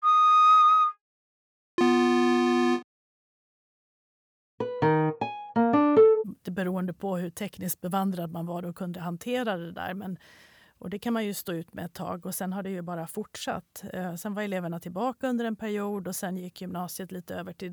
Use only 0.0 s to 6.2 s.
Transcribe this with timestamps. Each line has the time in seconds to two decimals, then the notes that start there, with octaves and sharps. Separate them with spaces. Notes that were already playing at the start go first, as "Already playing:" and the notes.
0.04 D#6
1.78 B3 F4
4.60 B4
4.82 D#3
5.21 G#5
5.56 A#3
5.73 D4
5.97 A4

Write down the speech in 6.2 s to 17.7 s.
det beroende på hur tekniskt bevandrad man var och kunde hantera det där. Men, och det kan man ju stå ut med ett tag och sen har det ju bara fortsatt. Eh, sen var eleverna tillbaka under en period och sen gick gymnasiet lite över till